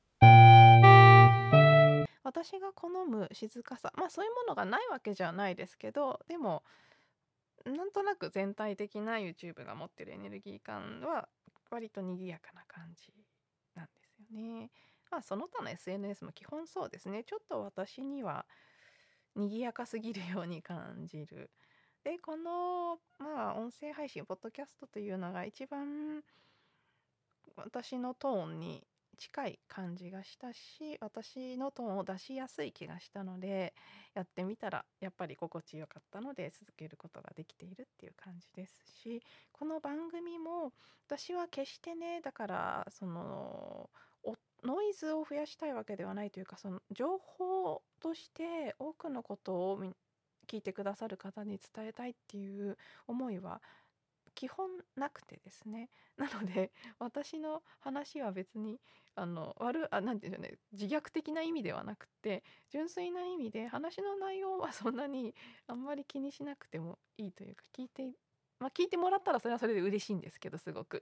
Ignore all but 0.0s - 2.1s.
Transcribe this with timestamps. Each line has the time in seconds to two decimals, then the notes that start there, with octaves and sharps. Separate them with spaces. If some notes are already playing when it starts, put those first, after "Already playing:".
0.22 A#2 G5
0.83 G4
1.53 D3 E5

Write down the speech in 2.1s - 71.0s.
私が好む静かさまあそういうものがないわけじゃないですけどでも なんとなく全体的な YouTube が持ってるエネルギー感は 割と賑やかな感じなんですよね。まあその他の SNS も基本そうですねちょっと私には 賑やかすぎるように感じる。でこのまあ音声配信ポッドキャストというのが一番私のトーンに近い感じがしたし私のトーンを出しやすい気がしたのでやってみたらやっぱり心地よかったので続けることができているっていう感じですしこの番組も私は決してねだからそのノイズを増やしたいわけではないというかその情報として多くのことを聞いてくださる方に伝えたいっていう思いは基本なくてですね。なので私の話は別にあの悪あ何て言うんでしょうね。自虐的な意味ではなくて純粋な意味で話の内容は そんなにあんまり気にしなくてもいいというか聞いてまあ、聞いてもらったらそれはそれで嬉しいんですけどすごく。